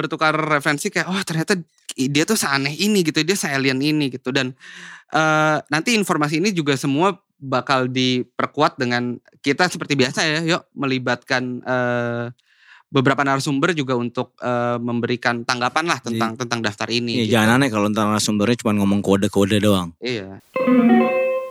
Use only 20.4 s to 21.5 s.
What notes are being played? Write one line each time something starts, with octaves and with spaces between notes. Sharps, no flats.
C5
B3
A#3
F#4
C5